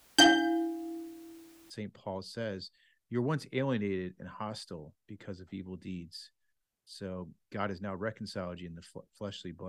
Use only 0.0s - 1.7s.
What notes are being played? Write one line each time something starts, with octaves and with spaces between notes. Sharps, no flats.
D4 E4 F5 G6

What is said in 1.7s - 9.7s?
Saint Paul says, you're once alienated and hostile because of evil deeds. So God has now reconciled you in the fl- fleshly